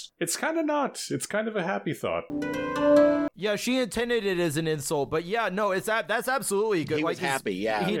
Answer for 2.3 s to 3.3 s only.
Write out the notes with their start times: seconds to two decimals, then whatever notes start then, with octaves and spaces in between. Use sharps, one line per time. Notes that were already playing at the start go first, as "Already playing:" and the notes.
Already playing: F2 D3 G3
2.42 B4
2.53 C5
2.76 D4
2.96 E4